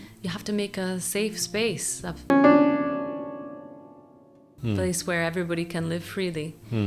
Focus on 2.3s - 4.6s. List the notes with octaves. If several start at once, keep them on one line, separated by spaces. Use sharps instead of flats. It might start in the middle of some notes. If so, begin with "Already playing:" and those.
Already playing: C#4
D4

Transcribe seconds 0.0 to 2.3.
you have to make a safe space a